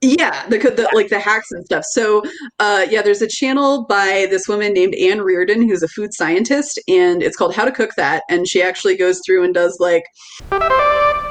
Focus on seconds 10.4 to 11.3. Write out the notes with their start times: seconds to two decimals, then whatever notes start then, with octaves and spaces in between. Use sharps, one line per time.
10.52 G4
10.61 E5
10.70 C5
10.79 D5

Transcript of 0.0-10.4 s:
Yeah, the, the, like the hacks and stuff. So, uh, yeah, there's a channel by this woman named Anne Reardon who's a food scientist, and it's called How to Cook That. And she actually goes through and does like